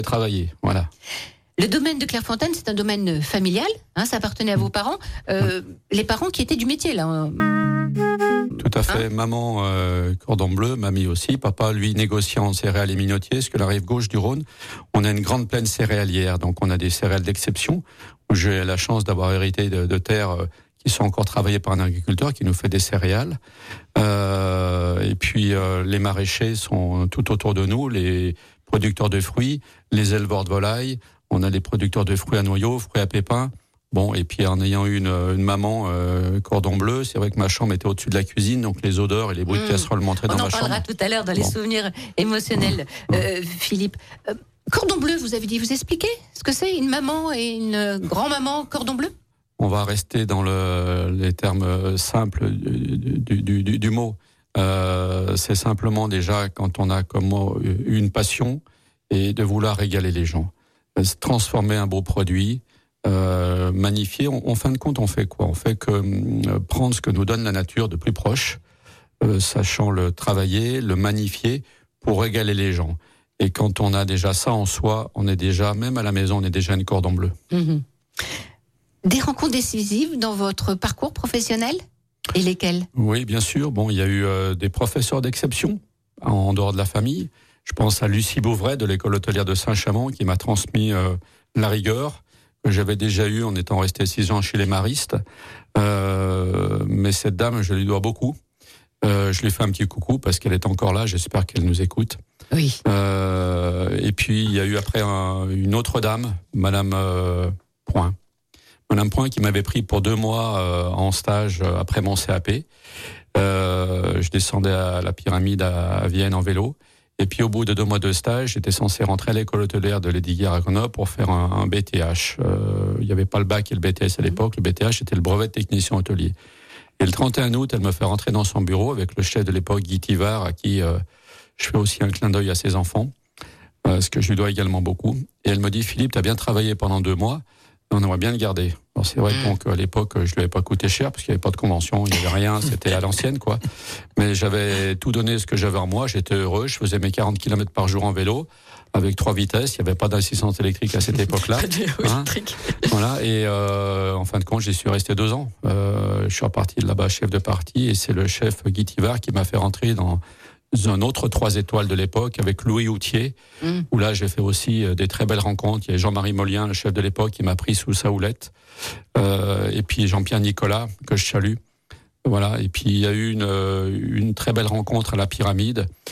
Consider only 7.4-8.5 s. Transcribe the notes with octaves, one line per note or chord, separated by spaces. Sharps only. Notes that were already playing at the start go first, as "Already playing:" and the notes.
Already playing: C#3 G#3 D#4
C#3
G#3 G#4
G#4
B3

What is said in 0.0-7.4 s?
travailler. Voilà. Le domaine de Clairefontaine, c'est un domaine familial. Hein, ça appartenait à vos parents. Euh, Les parents qui étaient du métier, là. hein.